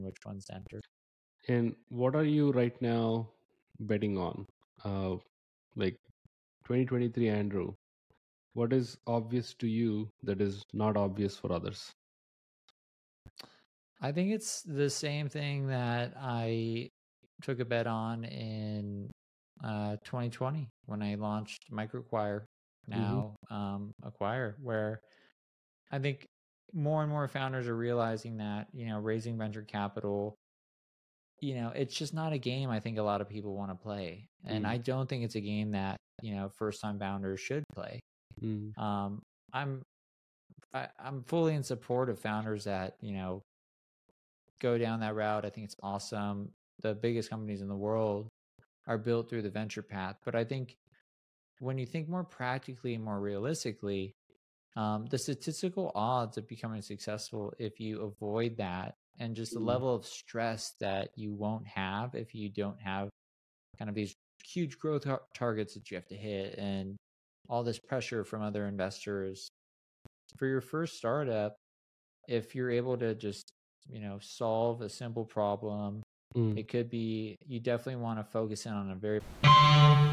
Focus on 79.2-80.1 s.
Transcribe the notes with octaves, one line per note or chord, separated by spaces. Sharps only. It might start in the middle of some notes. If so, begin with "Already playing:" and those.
D3 C6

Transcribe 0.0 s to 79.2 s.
which ones to enter. and what are you right now betting on uh like 2023 andrew what is obvious to you that is not obvious for others? I think it's the same thing that I took a bet on in uh, 2020 when I launched MicroAcquire, now um, Acquire, where I think more and more founders are realizing that you know raising venture capital, you know, it's just not a game I think a lot of people want to play, and Mm. I don't think it's a game that you know first time founders should play. Mm, Um, I'm I, I'm fully in support of founders that you know go down that route. I think it's awesome. The biggest companies in the world are built through the venture path. But I think when you think more practically and more realistically, um, the statistical odds of becoming successful if you avoid that and just the level of stress that you won't have if you don't have kind of these huge growth tar- targets that you have to hit and all this pressure from other investors for your first startup if you're able to just you know solve a simple problem Mm. it could be you definitely want to focus in on a very